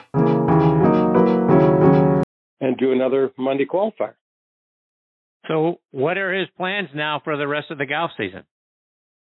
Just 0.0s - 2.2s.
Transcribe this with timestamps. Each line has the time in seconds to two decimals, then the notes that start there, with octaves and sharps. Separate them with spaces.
0.14 C#3 E3 A#3
0.48 D#2 C#3 E3
0.81 F#3 A#3 D#4
1.14 F#3 A#3 E4 B4
1.48 D#2 C#3 F#3 C#4 E4
1.81 D#2 C#3 F#3 C#4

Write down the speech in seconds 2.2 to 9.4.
and do another Monday qualifier. So, what are his plans now for the rest of the golf season?